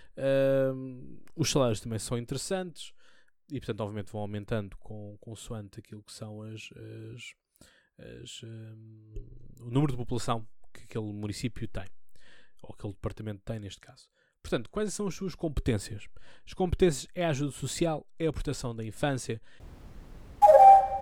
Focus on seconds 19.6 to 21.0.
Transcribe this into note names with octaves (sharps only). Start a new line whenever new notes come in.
G#5
D#5
C#5
G5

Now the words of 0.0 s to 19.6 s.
Uh, os salários também são interessantes e, portanto, obviamente vão aumentando com, consoante aquilo que são as, as, as um, o número de população que aquele município tem, ou aquele departamento tem neste caso. Portanto, quais são as suas competências? As competências é a ajuda social, é a proteção da infância,